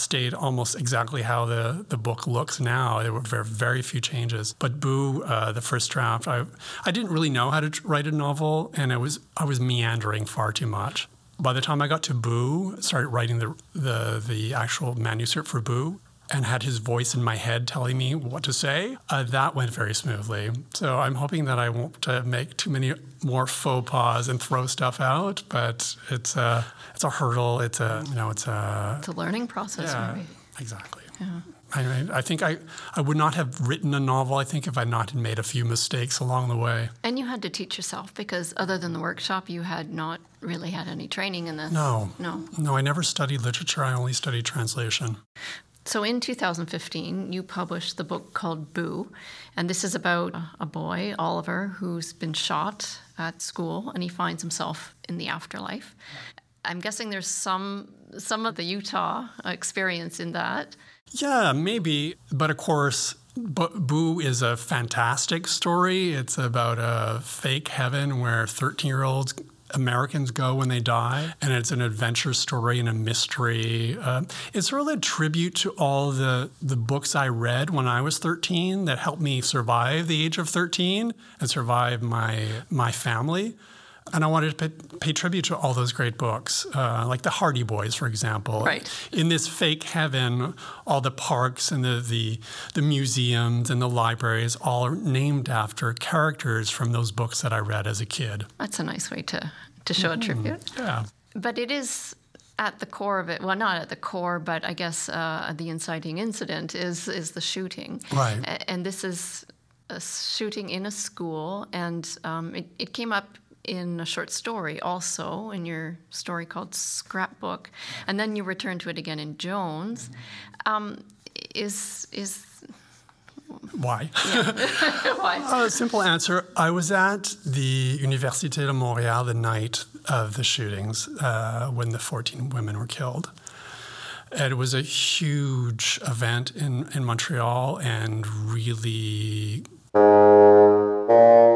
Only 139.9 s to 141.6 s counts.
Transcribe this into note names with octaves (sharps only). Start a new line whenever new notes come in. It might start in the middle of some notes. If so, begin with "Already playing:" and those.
G#2
A#2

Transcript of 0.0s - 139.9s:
stayed almost exactly how the, the book looks now. There were very, very few changes. But Boo, uh, the first draft, I I didn't really know how to write a novel, and I was I was meandering far too much. By the time I got to Boo, started writing the the the actual manuscript for Boo, and had his voice in my head telling me what to say, uh, that went very smoothly. So I'm hoping that I won't uh, make too many more faux pas and throw stuff out. But it's a it's a hurdle. It's a you know it's a It's a learning process, yeah, maybe. exactly. I, I think I, I would not have written a novel, I think, if I had not had made a few mistakes along the way. And you had to teach yourself because other than the workshop, you had not really had any training in this. No. No. No, I never studied literature. I only studied translation. So in 2015, you published the book called Boo, and this is about a- a boy, Oliver, who's been shot at school, and he finds himself in the afterlife. I'm guessing there's some some of the Utah experience in that. Yeah, maybe. But of course, Boo is a fantastic story. It's about a fake heaven where 13 year olds Americans go when they die, and it's an adventure story and a mystery. Uh, it's really a tribute to all the, the books I read when I was 13 that helped me survive the age of 13 and survive my, my family. And I wanted to pay, pay tribute to all those great books, uh, like the Hardy Boys, for example. Right. In this fake heaven, all the parks and the, the, the museums and the libraries all are named after characters from those books that I read as a kid. That's a nice way to, to show a tribute. Yeah. But it is at the core of it. Well, not at the core, but I guess uh, the inciting incident is is the shooting. Right. A- And this is a shooting in a school, and um, it, it came up in a short story also in your story called Scrapbook, and then you return to it again in Jones. Um, is is Why? why? A simple answer. I was at the Université de Montréal the night of the shootings uh, when the 14 women were killed. And it was a huge event in, in Montreal and really